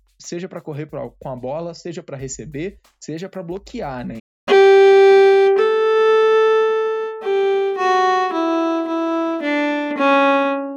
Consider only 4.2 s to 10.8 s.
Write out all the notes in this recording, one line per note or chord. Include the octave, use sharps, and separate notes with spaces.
G4
A4
G4
F#4
E4
E4
D4
C#4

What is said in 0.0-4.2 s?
seja para correr pra, com a bola, seja para receber, seja para bloquear, né?